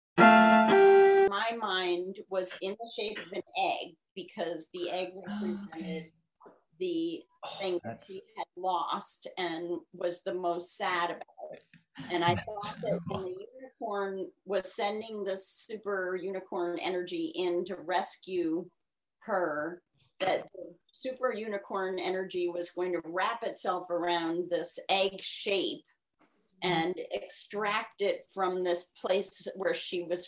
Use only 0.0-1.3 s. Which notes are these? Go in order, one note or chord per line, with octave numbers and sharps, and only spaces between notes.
A3 F5
G4